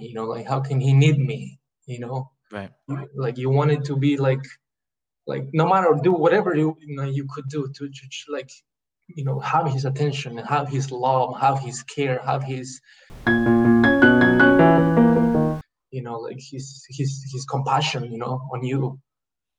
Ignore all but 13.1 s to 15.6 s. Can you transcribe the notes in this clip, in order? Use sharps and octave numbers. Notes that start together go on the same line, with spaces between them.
A#2 G#6
A#2
A#2
C#4 G#6
B2 F#6
F#3 G#6
C#4 F#6
E3
E3
A#3
A#3
D#3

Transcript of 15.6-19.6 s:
you know like his his his compassion you know on you